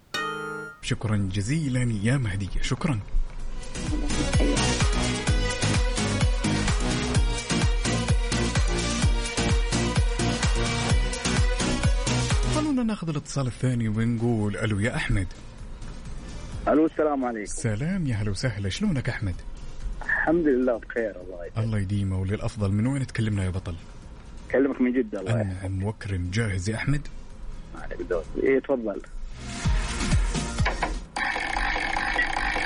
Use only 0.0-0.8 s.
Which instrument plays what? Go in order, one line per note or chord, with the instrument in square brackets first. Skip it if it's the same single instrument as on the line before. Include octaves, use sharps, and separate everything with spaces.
[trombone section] D#3 G#3 A4 [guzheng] D#5 [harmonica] F6 [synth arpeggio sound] F#6 A#6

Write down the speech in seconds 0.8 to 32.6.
شكرا جزيلا يا مهديه شكرا. خلونا ناخذ الاتصال الثاني ونقول ألو يا أحمد. ألو السلام عليكم. سلام يا هلا وسهلا. شلونك أحمد؟ الحمد لله بخير الله يسلمك الله يديمه وللأفضل. من وين تكلمنا يا بطل؟ أكلمك من جدة الله انعم واكرم جاهز يا أحمد؟ ما عليك دور إيه تفضل.